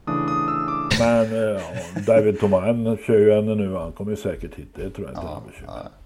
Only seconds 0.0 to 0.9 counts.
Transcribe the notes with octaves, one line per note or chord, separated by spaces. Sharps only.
C#3 E3 A3 D4 D#6
D#6
E6
D6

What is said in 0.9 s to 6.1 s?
Men ja, David Thomas kör ju henne nu. Han kommer ju säkert hit. Det tror jag inte ja, han bekymrar.